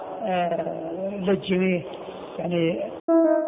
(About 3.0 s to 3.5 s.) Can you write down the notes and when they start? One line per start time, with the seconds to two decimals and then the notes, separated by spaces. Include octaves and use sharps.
3.08 E4
3.24 D#4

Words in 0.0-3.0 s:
آه، لجميه يعني